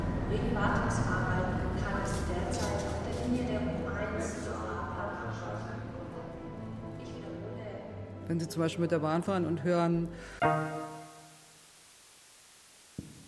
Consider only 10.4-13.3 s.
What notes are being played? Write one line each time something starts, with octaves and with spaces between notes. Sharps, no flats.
D#3 D#4 F5